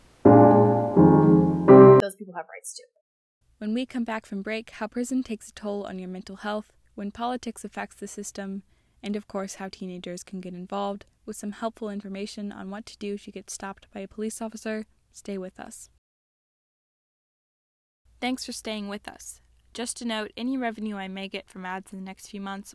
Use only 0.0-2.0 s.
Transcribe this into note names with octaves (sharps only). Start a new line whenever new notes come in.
A#2 G#3 D4 F4
F2 D#3 G#3
C3 G3 C4 G4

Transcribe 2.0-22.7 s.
those people have rights too. When we come back from break, how prison takes a toll on your mental health, when politics affects the system, and of course, how teenagers can get involved, with some helpful information on what to do if you get stopped by a police officer. Stay with us. Thanks for staying with us. Just to note, any revenue I may get from ads in the next few months